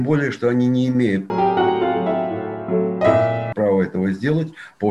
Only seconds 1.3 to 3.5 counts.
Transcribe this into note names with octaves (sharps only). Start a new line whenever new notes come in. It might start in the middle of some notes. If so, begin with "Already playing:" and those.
Already playing: A2 F#3 A3 G#4 A#4 G#5 A#5
G4 G5
A2 F#4 F#5
F4 F5
F#3 A3
E4 E5
A2
F#3 A3
D#5
A#2 E4 E5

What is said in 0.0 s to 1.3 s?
более, что они не имеют